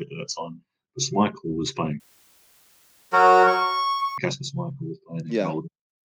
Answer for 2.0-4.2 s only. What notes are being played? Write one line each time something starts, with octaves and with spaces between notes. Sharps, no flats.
F#3 F#4 A#4
C#6